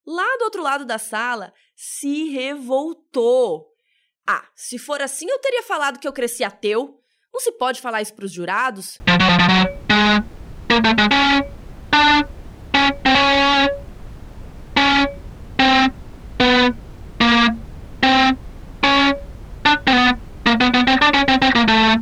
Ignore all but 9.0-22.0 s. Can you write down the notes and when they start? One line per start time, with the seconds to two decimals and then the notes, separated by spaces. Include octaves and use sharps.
9.08 F3
9.20 F#3
9.29 F3
9.39 F3
9.49 F#3
9.90 G#3
10.71 A#3
10.85 A3
10.98 G#3
11.11 C#4
11.93 D4
12.75 C#4
13.06 C4
13.15 C#4
14.77 C#4
15.60 C4
16.40 B3
17.21 A#3
18.03 C4
18.84 C#4
19.66 D4
19.88 C4
19.93 B3
20.47 A#3
20.61 B3
20.74 B3
20.88 C4
21.02 D4
21.14 C#4
21.28 C4
21.42 C4
21.55 A#3
21.68 A3